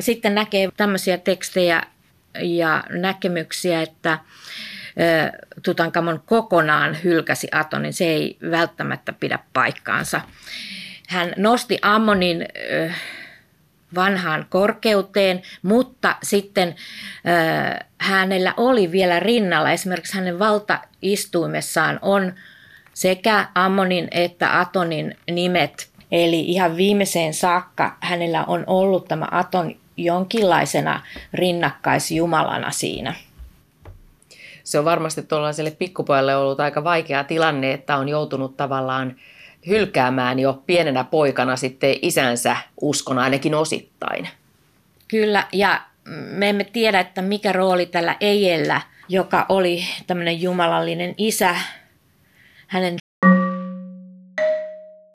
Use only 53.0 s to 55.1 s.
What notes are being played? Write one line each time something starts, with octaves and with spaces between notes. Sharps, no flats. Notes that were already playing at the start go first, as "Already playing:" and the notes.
F#3
D#5